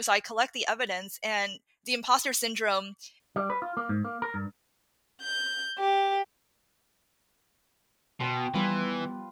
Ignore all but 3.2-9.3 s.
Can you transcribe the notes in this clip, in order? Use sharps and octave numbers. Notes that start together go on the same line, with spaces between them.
G3
B4
F4
A#3
G#2
A#3
A#4
G2
G6
G4
B2 G5 C6
E3 F3 G3 B3 F4 B4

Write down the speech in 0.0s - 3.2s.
So I collect the evidence and the imposter syndrome,